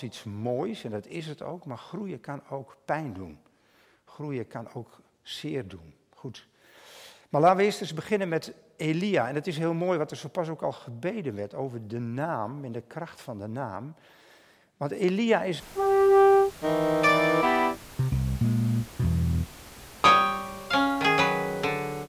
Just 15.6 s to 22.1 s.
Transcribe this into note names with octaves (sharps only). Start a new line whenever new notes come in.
G4
D#3 E3
D5
B3 E4 G4
C3
C2
A#2 G#3
E2 G2 B2
G3 C#5 G5 D#6
C#4 F5
D#3 G#4
F#3 B4
D3